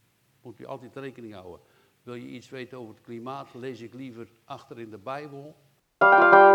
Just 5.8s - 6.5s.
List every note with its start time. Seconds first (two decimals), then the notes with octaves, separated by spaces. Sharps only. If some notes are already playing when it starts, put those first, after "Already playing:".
6.01 G3 F5
6.12 G5
6.18 F4 F5
6.32 G3 G5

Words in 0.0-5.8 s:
Moet u altijd rekening houden. Wil je iets weten over het klimaat, lees ik liever achter in de Bijbel